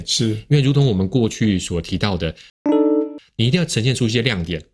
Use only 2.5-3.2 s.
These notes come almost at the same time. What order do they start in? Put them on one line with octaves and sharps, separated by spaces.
D4 D#4 A4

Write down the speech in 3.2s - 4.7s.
你一定要呈现出一些亮点。